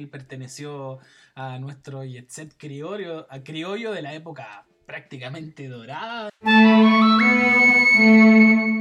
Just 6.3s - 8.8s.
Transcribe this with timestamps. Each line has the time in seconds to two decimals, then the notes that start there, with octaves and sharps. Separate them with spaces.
6.46 A3 A5
6.65 B5
6.83 C#6
7.02 E6
7.20 B3 C#7
7.95 A3